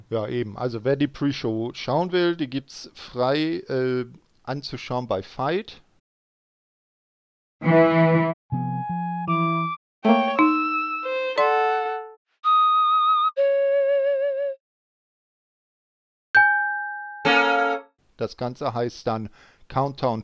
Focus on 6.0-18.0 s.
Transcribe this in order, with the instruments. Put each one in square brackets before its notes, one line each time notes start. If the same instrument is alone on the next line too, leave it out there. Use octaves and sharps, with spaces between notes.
[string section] E3
[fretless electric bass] C3 F3 B3 [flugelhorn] G#5
[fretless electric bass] F3
[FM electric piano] E3 [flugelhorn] E4 [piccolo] D6
[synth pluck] A3 A#3 [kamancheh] C#5 G5
[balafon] D#4 [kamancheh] E6
[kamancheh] C5
[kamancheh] A4 F#5 [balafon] D5 C6
[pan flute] D#6
C#5
[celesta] G#5 G6
[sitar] A#3 C#4 A4